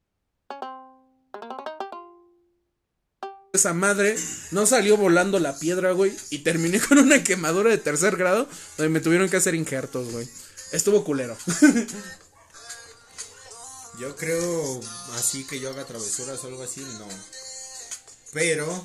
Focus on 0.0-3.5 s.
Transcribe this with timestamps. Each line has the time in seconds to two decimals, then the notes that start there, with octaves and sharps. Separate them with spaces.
0.50 C#4
0.62 C4
1.34 G#3
1.42 A#3
1.50 C4
1.59 C#4
1.66 D#4
1.80 G4
1.92 F4
3.23 G4